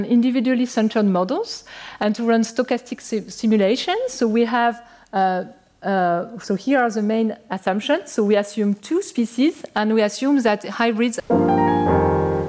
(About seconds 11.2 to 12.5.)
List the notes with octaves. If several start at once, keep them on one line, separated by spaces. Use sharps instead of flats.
G2 F3 A#3 F5
G5
A#5
G#5
F2 D#3 G3